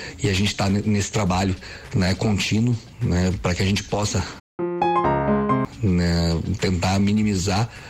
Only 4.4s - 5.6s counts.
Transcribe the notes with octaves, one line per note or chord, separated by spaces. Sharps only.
F3
F3 G#5
C6
C#2 A#5
G#3
C3 C6